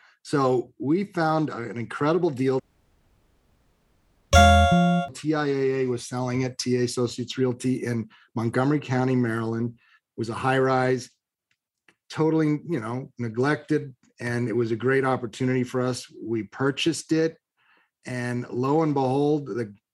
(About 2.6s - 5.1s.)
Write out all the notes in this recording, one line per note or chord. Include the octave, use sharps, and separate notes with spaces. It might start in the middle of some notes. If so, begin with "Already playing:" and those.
E2 G#3 C#5 F5
F3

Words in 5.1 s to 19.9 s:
TIAA was selling it, TA Associates Realty in Montgomery County, Maryland. It was a high rise, totally, you know, neglected. And it was a great opportunity for us. We purchased it. And lo and behold, the